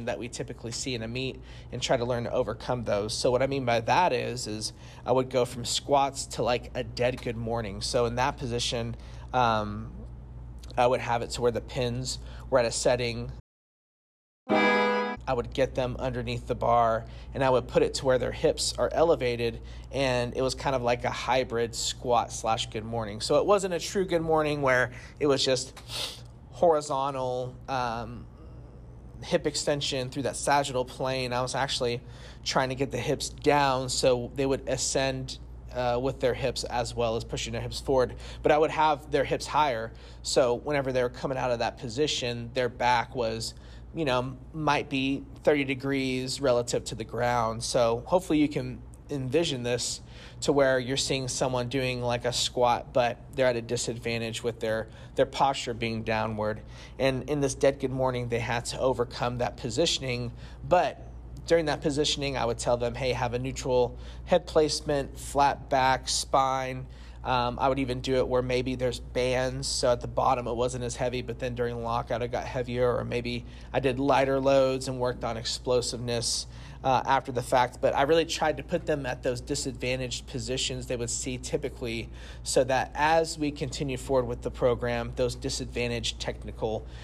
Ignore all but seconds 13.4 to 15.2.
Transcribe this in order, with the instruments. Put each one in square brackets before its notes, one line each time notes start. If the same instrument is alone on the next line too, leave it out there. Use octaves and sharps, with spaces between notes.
[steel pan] G#3 D#4 G4 [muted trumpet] B3 [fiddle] E4 G#4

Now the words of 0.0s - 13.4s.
that we typically see in a meet and try to learn to overcome those. So what I mean by that is is I would go from squats to like a dead good morning. So in that position, um, I would have it to where the pins were at a setting.